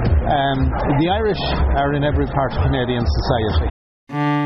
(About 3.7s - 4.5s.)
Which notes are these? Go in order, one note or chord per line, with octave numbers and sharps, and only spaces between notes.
D3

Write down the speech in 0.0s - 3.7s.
um, the Irish are in every part of Canadian society.